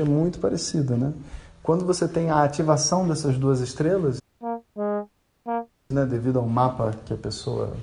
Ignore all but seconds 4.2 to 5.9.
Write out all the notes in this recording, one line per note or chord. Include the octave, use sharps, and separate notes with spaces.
A#3
G#3
A#3